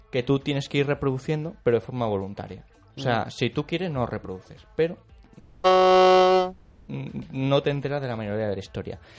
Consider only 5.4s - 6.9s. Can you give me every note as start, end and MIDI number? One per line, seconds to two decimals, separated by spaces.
5.65 6.45 54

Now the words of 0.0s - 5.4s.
que tú tienes que ir reproduciendo, pero de forma voluntaria. O sea, si tú quieres, no reproduces, pero